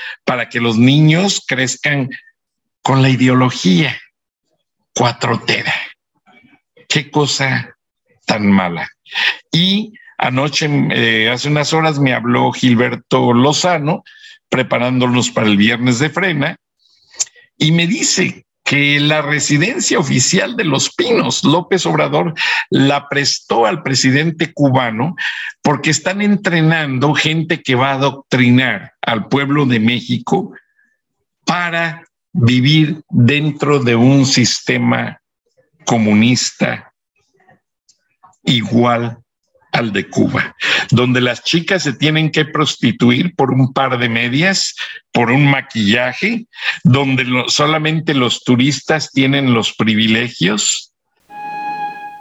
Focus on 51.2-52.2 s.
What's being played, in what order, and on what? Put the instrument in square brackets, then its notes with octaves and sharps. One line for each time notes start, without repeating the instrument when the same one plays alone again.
[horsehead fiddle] G#5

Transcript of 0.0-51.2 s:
para que los niños crezcan con la ideología cuatrotera. Qué cosa tan mala. Y anoche, eh, hace unas horas, me habló Gilberto Lozano, preparándonos para el viernes de frena, y me dice que la residencia oficial de Los Pinos, López Obrador, la prestó al presidente cubano porque están entrenando gente que va a adoctrinar al pueblo de México para vivir dentro de un sistema comunista igual al de Cuba, donde las chicas se tienen que prostituir por un par de medias, por un maquillaje, donde solamente los turistas tienen los privilegios,